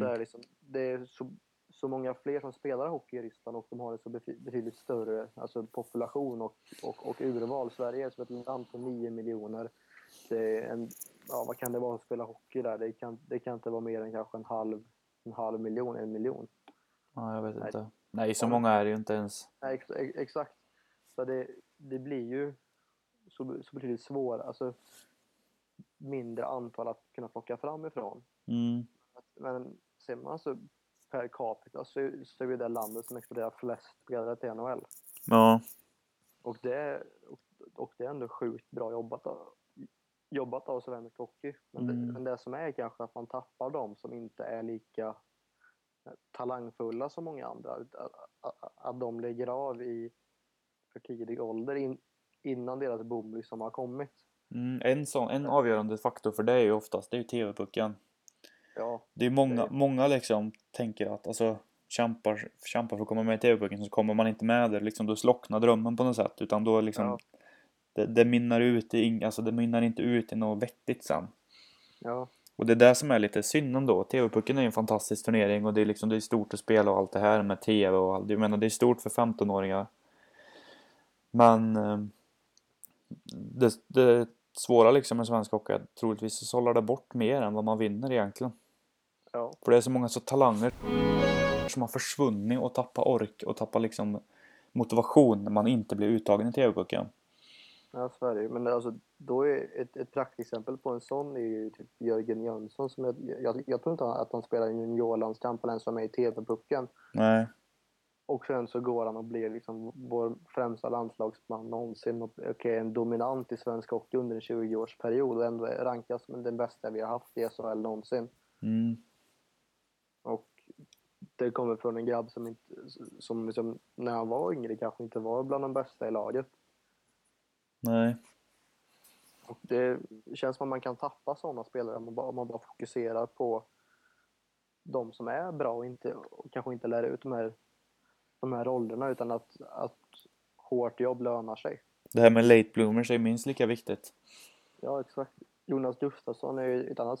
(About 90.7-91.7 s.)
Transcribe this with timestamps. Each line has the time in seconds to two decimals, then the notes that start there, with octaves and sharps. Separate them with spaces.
90.82 A1 G#2 G#3 B3
91.20 C#5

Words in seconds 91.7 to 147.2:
som har försvunnit och tappat ork och tappat liksom motivation när man inte blir uttagen i TV-pucken. ja ju. Men alltså, då är ett, ett praktexempel på en sån är ju typ Jörgen Jönsson. Som jag, jag, jag tror inte att han spelar i en juniorlandskamp eller ens var med i TV-pucken. Nej. Och sen så går han och blir liksom vår främsta landslagsman någonsin. Och okej, en dominant i svensk hockey under en 20-årsperiod och ändå rankas som den bästa vi har haft i SHL någonsin. Mm. Och det kommer från en grabb som, inte, som liksom, när han var yngre kanske inte var bland de bästa i laget. Nej. Och det känns som att man kan tappa sådana spelare om man bara, om man bara fokuserar på de som är bra och, inte, och kanske inte lär ut de här, de här rollerna utan att, att hårt jobb lönar sig. Det här med late bloomers är minst lika viktigt. Ja, exakt. Jonas Gustafsson är ju ett annat